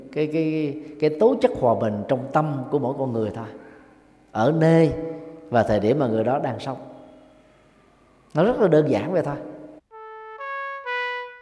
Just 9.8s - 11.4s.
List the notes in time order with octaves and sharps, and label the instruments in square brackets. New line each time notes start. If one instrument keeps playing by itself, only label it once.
[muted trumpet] A4
C#5
B4